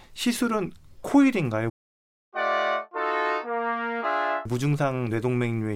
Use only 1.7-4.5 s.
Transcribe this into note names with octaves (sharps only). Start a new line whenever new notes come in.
A3 F4 G4 D5 D#5 F#5
D#4 F4 F#4 A4
A#3
D4 F4 G#4 E5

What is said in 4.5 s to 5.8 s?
무증상 뇌동맥류에